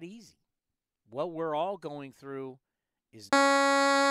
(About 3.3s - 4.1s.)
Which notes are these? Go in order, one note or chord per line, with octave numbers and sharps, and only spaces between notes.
C#4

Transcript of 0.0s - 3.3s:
easy. What we're all going through is